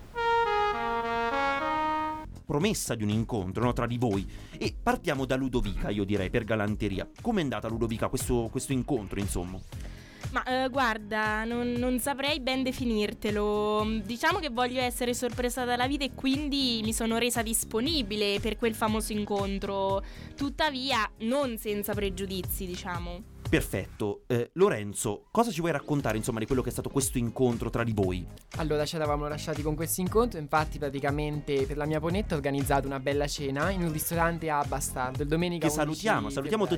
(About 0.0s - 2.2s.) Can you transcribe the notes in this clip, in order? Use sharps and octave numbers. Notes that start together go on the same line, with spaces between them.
A#4
G#4
A#3
A#3
C#4
D#4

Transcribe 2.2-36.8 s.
promessa di un incontro no, tra di voi e partiamo da Ludovica, io direi, per galanteria. Com'è andata Ludovica questo, questo incontro, insomma? Ma eh, guarda, non, non saprei ben definirtelo. Diciamo che voglio essere sorpresa dalla vita e quindi mi sono resa disponibile per quel famoso incontro. Tuttavia, non senza pregiudizi, diciamo. Perfetto. Eh, Lorenzo, cosa ci vuoi raccontare, insomma, di quello che è stato questo incontro tra di voi? Allora ci eravamo lasciati con questo incontro, infatti praticamente per la mia ponetta ho organizzato una bella cena in un ristorante a Bastardo il domenica Che 11 salutiamo, salutiamo febbraio.